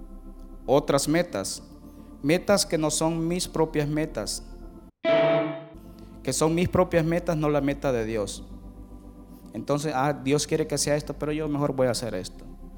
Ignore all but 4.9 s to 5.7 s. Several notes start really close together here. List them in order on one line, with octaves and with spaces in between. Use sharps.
E4 D3 D#3